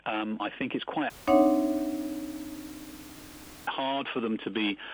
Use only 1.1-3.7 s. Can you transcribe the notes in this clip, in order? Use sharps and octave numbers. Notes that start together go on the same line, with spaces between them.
C4 D4 D#4 C#5 E5 F#5